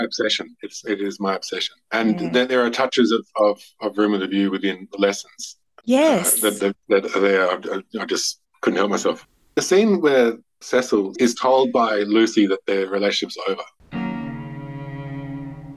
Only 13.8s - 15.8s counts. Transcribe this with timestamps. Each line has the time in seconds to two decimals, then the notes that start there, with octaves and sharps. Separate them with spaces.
13.93 D#3 F#3 A#3 C#4
14.24 C#3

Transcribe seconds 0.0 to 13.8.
obsession. It's it is my obsession. And Yeah. there, there are touches of, of, of room with a view within the lessons yes. uh, that, that, that are there. I, I just couldn't help myself. The scene where Cecil is told by Lucy that their relationship's over.